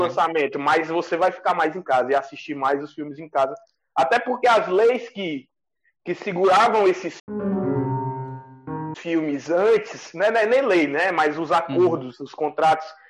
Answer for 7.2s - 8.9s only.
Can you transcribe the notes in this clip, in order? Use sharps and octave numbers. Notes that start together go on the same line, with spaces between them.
G#3
G3
F#3
C#3
C3
D#3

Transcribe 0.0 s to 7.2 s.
lançamento, mas você vai ficar mais em casa e assistir mais os filmes em casa. Até porque as leis que, que seguravam esses